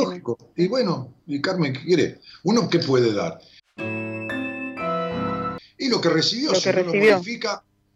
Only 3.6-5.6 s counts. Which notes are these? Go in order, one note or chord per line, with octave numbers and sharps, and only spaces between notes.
A2 F#3 E4 E7
C4 A6
F3 B4 E5 E6 D7
C2 G#2